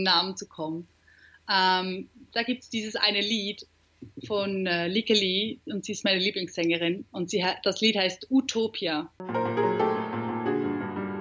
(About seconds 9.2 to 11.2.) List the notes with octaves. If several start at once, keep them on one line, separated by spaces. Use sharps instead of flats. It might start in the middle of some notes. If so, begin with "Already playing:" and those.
Already playing: F#3
A#2
A#4 C5
A#2
G#4 A#4
F#3
A3 G4 A4
A3
A#2
A#2
D3 F#4 G#4
G2
G2
G3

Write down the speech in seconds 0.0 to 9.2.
Namen zu kommen. Ähm, da gibt es dieses eine Lied von äh, Lika Lee und sie ist meine Lieblingssängerin und sie hat, das Lied heißt Utopia.